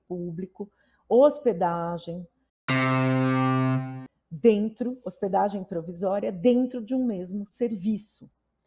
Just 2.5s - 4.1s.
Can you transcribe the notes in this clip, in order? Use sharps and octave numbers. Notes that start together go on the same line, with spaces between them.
C3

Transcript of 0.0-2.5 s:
Público, hospedagem